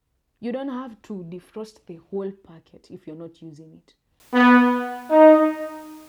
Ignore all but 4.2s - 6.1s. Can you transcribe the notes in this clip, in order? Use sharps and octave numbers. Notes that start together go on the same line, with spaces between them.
B3
D#4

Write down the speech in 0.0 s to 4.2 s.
You don't have to defrost the whole packet if you're not using it.